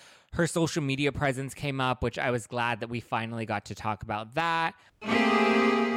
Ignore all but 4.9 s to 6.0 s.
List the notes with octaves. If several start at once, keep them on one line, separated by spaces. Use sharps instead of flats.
A3 A#3 C4 G4 G#4